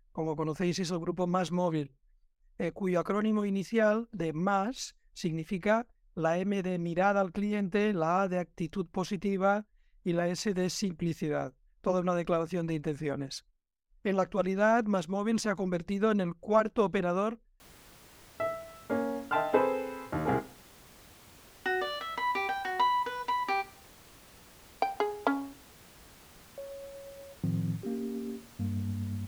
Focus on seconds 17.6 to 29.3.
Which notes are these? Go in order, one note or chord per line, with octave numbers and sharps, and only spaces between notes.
E5
A#3 C#4
D#5 E5 G5 A5 C6 F6
C4 G#4 A4 B4 C5
D#2
C2 C4 G#4 A#4
F#4
D5
E5
B5
G4
G5
F#4
B5
B4
B5
G4
G5
G#4
C#4
C#5
A2 D#3 F3 C4
A#3 C#4 G4
G2 G3 A#3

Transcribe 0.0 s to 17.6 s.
como conocéis es el grupo Más Móvil, eh, cuyo acrónimo inicial de Más significa la M de mirada al cliente, la A de actitud positiva y la S de simplicidad, toda una declaración de intenciones. En la actualidad, Más Móvil se ha convertido en el cuarto operador